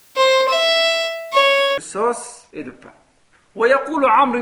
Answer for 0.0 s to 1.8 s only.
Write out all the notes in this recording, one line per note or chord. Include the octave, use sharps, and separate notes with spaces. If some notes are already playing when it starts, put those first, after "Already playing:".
C5
E5
C#5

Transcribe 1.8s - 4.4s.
sauce et de pain. ويقول عمرو